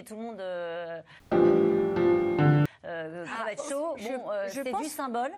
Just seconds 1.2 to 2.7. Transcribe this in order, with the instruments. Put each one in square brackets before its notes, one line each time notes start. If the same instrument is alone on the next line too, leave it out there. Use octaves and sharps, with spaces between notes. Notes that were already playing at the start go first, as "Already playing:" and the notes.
[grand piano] A2 E3 G3 D4 G4 [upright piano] F3
[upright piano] F3
D3